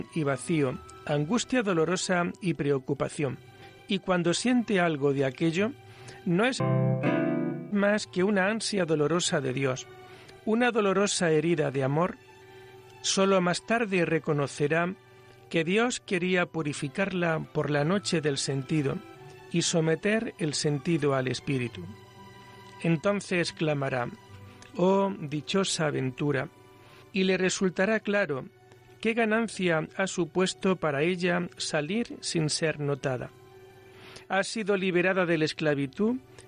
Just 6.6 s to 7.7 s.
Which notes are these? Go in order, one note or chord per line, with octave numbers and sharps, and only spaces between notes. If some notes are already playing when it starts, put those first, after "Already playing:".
Already playing: C3 E3 G3 C4 E4 C5
D3 F3 B3 E4